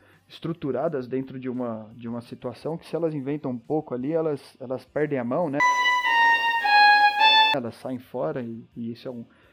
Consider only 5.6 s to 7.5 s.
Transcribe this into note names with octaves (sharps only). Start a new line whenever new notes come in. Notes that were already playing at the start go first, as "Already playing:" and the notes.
Already playing: B5
A#5
G#5
A5